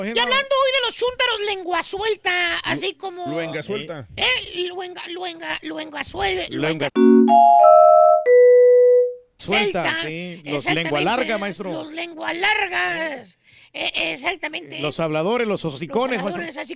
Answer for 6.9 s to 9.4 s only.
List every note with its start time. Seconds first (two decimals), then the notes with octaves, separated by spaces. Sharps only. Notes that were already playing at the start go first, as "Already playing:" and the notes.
6.95 A#3 C#4 F#4
7.28 F5 G#5
7.59 D#5 F5 E6
8.26 B4